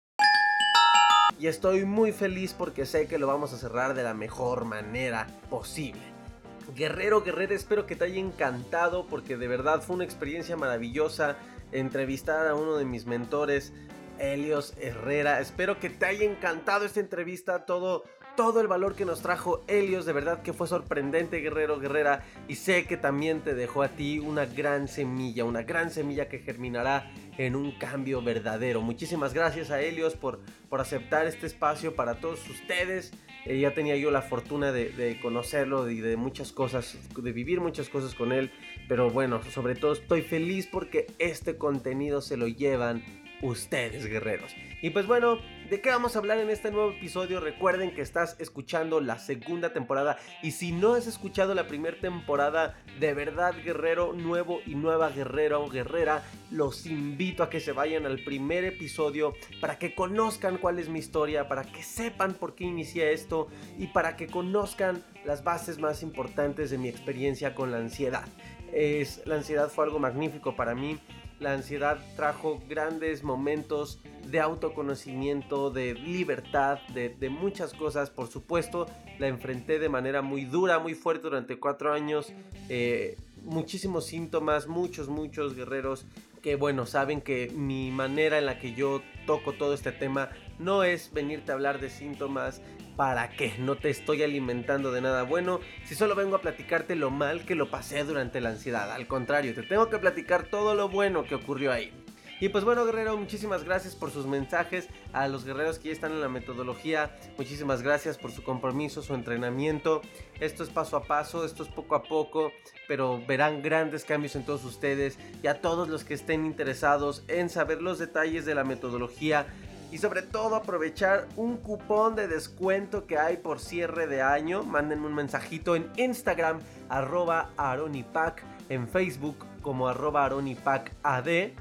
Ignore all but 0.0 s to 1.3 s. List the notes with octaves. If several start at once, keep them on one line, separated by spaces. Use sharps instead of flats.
G#5 G#6 A6
G#6
F#7
A#5 E6 F6 G#6
G#5 F7
D#6